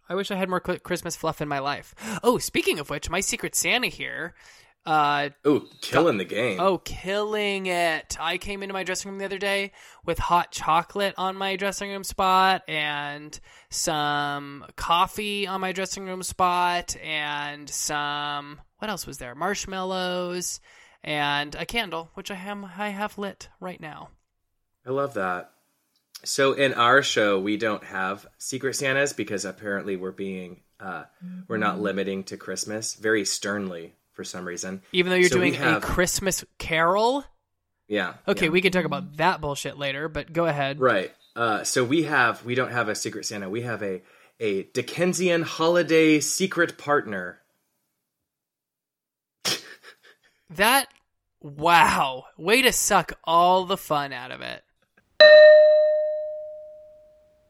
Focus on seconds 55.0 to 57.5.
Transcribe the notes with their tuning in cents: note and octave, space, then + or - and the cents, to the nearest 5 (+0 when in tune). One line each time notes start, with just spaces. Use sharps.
D#5 -30